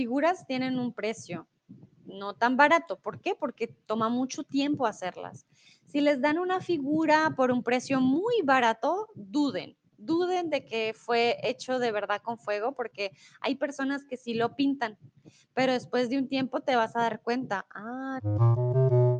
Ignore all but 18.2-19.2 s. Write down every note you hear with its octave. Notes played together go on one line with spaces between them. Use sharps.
G#2
A#2
B2
C3
B2